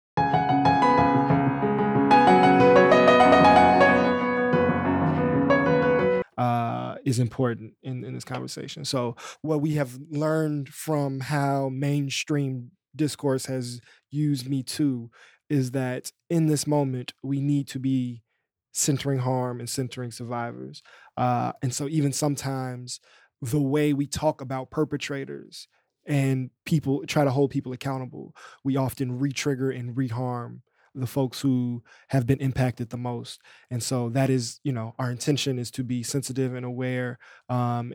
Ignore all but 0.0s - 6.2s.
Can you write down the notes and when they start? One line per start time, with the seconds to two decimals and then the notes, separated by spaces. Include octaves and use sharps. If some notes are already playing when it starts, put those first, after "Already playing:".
0.17 C#2 G#5
0.33 C#2 F#5
0.49 C#3 F#5
0.65 C#2 G#5
0.82 B3 B5
0.98 C#2 G#5
1.14 C#3
1.30 C#2
1.46 C#3
1.62 G#3
1.78 G#3
1.95 C#3
2.11 B3 G#5
2.27 F#3 F#5
2.43 C#3 F#5
2.59 C#3 B4
2.76 F#3 C#5
2.92 B3 D#5
3.08 B3 D#5
3.20 F#2 F#5
3.32 D#5
3.41 F#1 G#5
3.56 F#2 F#5
3.72 F#2
3.81 C#5
3.88 B3
4.05 B3
4.21 B3
4.37 B3
4.53 F#1 B4
4.69 F#1
4.85 F#2
5.01 D#2
5.18 B3
5.34 C#3
5.50 B3 C#5
5.66 D#2 B4
5.82 B3 B4
5.99 F#3 B4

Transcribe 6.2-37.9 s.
uh, is important in, in this conversation. So, what we have learned from how mainstream discourse has used Me Too is that in this moment, we need to be centering harm and centering survivors. Uh, and so, even sometimes, the way we talk about perpetrators and people try to hold people accountable, we often re trigger and reharm the folks who have been impacted the most. And so that is, you know, our intention is to be sensitive and aware um,